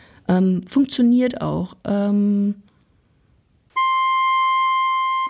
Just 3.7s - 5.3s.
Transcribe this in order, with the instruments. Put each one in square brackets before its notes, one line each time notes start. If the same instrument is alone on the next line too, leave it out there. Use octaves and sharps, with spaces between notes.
[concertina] C6